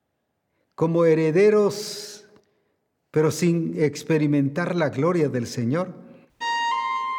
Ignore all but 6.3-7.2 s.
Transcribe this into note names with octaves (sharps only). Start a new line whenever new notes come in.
A#5
C6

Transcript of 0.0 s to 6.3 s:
como herederos, pero sin experimentar la gloria del Señor